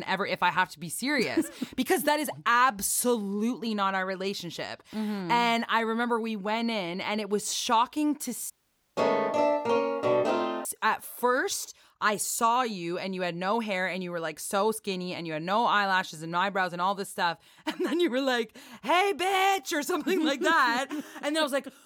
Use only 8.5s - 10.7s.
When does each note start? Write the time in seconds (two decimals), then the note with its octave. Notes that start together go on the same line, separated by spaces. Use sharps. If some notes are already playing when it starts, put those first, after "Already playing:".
8.97 D#3 G#3 A3 B3 C#4
9.34 D4 D5 E5
9.65 A#3 C#4
10.03 B2 D3 G3
10.25 A3 C4 D#4 F4